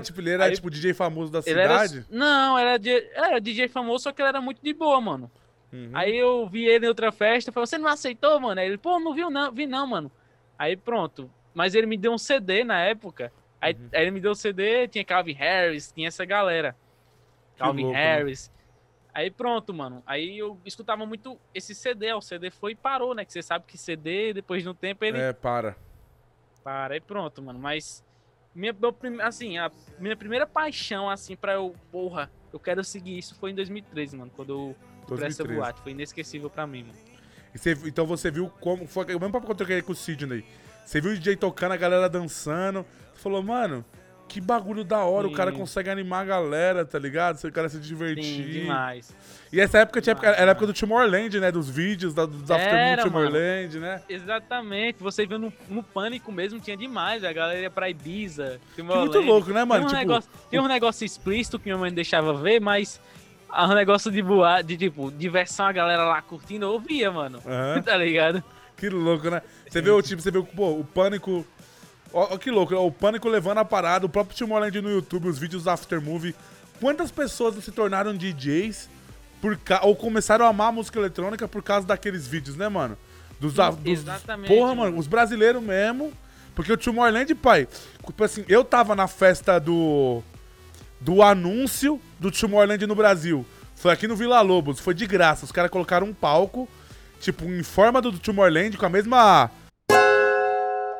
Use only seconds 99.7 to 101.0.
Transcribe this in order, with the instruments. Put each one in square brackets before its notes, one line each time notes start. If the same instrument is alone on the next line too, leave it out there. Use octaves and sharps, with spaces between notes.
[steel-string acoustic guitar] G#4 C5 E5 F#5